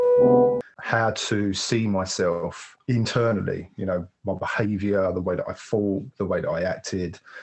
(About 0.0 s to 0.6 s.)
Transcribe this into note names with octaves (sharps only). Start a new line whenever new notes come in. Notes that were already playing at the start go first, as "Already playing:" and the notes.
Already playing: B4
D2 C3 G#3 B3